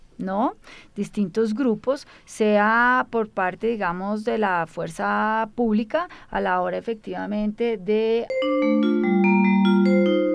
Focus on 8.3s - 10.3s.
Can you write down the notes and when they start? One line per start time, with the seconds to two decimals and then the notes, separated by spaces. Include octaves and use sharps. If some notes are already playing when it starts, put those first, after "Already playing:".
Already playing: C5
8.42 D4
8.62 A3
8.83 F4
9.04 G3
9.24 A#3
9.45 G3
9.65 F4
9.86 C5
10.06 D#4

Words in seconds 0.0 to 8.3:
¿no? Distintos grupos, sea por parte, digamos, de la fuerza pública a la hora efectivamente de